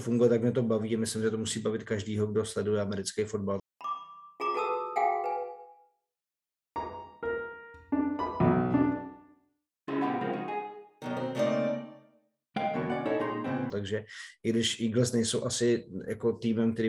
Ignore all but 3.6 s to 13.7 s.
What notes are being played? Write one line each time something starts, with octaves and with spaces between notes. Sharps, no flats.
B5 D6
F4 G#4 A#5 D6
F#4 A4 B4 A5 D#6 E6
F#4 G#4 F5 G5 G#5
B4 G#5
A#5
A#4
D4
B5
B1
D4
C#2 C#4 E4 G#4 D#5 C6
A#2 B3 G4 F#5 B5
C#3 F3 G#3 A#3 C4
D#4 F#4
G#4
F#2 B2 D#3
C4
C#3 A3 A#3 C4 D#4 D5
G#3 F5 G5
E2 B2 D3 F#3 A#3
C#4 D5 F#5
C#4 D#4 E4 A4 C#5
A#2 G#3 D#4 G#4 A#5 C6
A#2 C#3 F#3 B3 C4